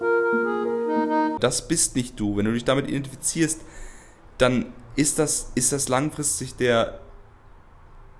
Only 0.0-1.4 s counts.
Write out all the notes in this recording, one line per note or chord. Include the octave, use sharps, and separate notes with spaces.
F4 A#4
A#4
A#3
G#4
A#4
D#4
A#3
D#4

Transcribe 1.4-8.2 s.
Das bist nicht du. Wenn du dich damit identifizierst, dann ist das, ist das langfristig der,